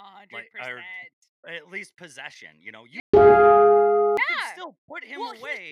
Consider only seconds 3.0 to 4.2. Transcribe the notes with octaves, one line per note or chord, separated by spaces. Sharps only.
G#4 F5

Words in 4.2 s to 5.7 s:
Yeah. can still put him Well, he, away